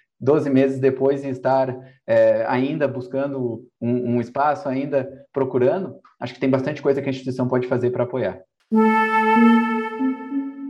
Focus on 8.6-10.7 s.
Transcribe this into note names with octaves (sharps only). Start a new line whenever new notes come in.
A3 A4
A#3
C4
C#4